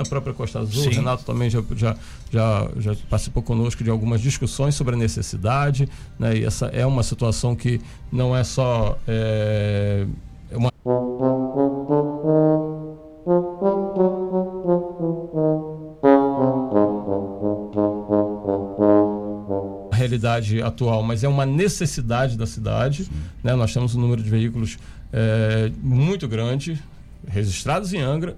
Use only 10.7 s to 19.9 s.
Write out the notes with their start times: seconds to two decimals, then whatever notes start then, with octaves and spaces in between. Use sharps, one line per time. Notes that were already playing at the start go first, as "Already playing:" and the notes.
10.86 B2
11.20 C3
11.55 C#3
11.89 D3
12.24 D#3
13.27 F3
13.62 G3
13.96 F#3
14.31 F#3
14.65 F3
15.00 E3
15.34 D#3
16.03 C#3
16.38 C3
16.72 G#2
17.07 G2
17.41 G#2
17.75 G#2
18.10 G#2
18.45 G2
18.79 G#2
19.49 G2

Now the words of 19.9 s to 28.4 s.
realidade atual, mas é uma necessidade da cidade, né, nós temos um número de veículos é, muito grande, registrados em Angra